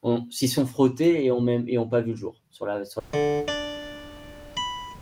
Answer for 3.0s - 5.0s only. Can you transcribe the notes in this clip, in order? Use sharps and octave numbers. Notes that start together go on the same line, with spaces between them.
D3
D4
B5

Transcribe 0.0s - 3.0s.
s'y sont frottés et ont même et ont pas vu le jour sur la sur